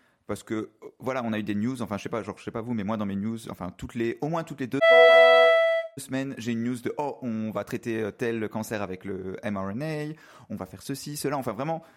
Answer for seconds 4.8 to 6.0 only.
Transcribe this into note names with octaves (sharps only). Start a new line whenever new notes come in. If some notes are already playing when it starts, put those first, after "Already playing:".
Already playing: E5
B3
B3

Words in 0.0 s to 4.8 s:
Parce que voilà, on a eu des news, enfin je sais pas, genre je sais pas vous, mais moi dans mes news, enfin toutes les, au moins toutes les deux